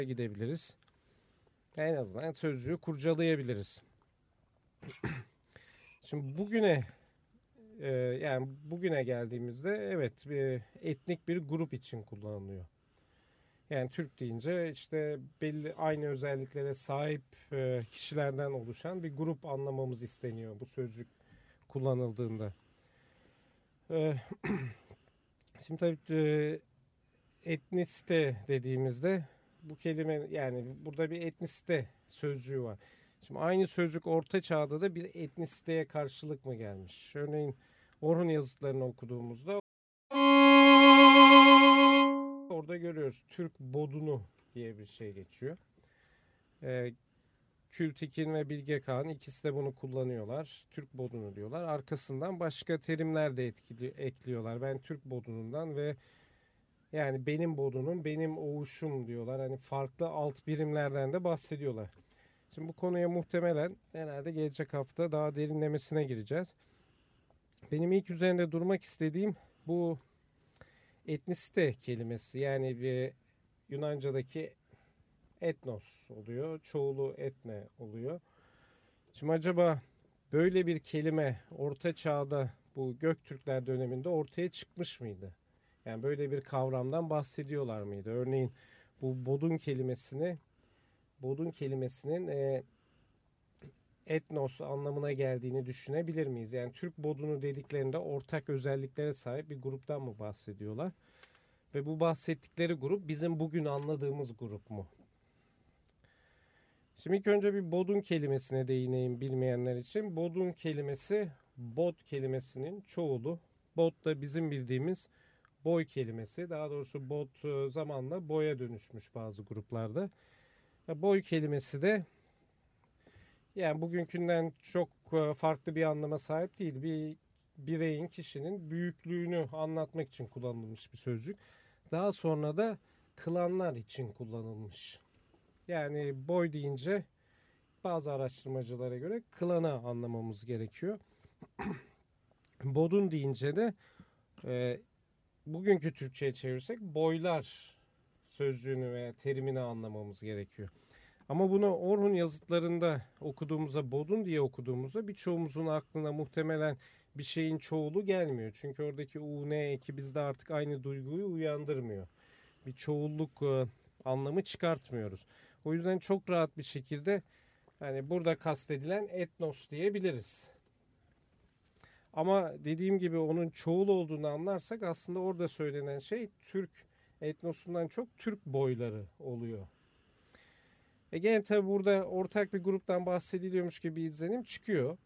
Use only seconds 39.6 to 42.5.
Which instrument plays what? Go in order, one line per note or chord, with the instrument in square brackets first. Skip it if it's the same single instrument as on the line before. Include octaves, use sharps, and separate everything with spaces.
[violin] C#4 C6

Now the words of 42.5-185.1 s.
orada görüyoruz Türk bodunu diye bir şey geçiyor. E, Kültikin ve Bilge Kağan ikisi de bunu kullanıyorlar. Türk bodunu diyorlar. Arkasından başka terimler de etkili, ekliyorlar. Ben Türk bodunundan ve yani benim bodunum, benim oğuşum diyorlar. Hani farklı alt birimlerden de bahsediyorlar. Şimdi bu konuya muhtemelen herhalde gelecek hafta daha derinlemesine gireceğiz. Benim ilk üzerinde durmak istediğim bu etnisite kelimesi. Yani bir Yunanca'daki etnos oluyor. Çoğulu etne oluyor. Şimdi acaba böyle bir kelime orta çağda bu Göktürkler döneminde ortaya çıkmış mıydı? Yani böyle bir kavramdan bahsediyorlar mıydı? Örneğin bu bodun kelimesini bodun kelimesinin e, etnos anlamına geldiğini düşünebilir miyiz? Yani Türk bodunu dediklerinde ortak özelliklere sahip bir gruptan mı bahsediyorlar? Ve bu bahsettikleri grup bizim bugün anladığımız grup mu? Şimdi ilk önce bir bodun kelimesine değineyim bilmeyenler için. Bodun kelimesi bod kelimesinin çoğulu. Bod da bizim bildiğimiz boy kelimesi. Daha doğrusu bod e, zamanla boya dönüşmüş bazı gruplarda. Boy kelimesi de yani bugünkünden çok e, farklı bir anlama sahip değil. Bir bireyin, kişinin büyüklüğünü anlatmak için kullanılmış bir sözcük. Daha sonra da klanlar için kullanılmış. Yani boy deyince bazı araştırmacılara göre klana anlamamız gerekiyor. Bodun deyince de e, bugünkü Türkçe'ye çevirsek boylar sözcüğünü veya terimini anlamamız gerekiyor. Ama bunu Orhun yazıtlarında okuduğumuzda bodun diye okuduğumuzda birçoğumuzun aklına muhtemelen bir şeyin çoğulu gelmiyor. Çünkü oradaki u, n eki bizde artık aynı duyguyu uyandırmıyor. Bir çoğulluk e, anlamı çıkartmıyoruz. O yüzden çok rahat bir şekilde hani burada kastedilen etnos diyebiliriz. Ama dediğim gibi onun çoğul olduğunu anlarsak aslında orada söylenen şey Türk etnosundan çok Türk boyları oluyor. E gene tabi burada ortak bir gruptan bahsediliyormuş gibi izlenim çıkıyor.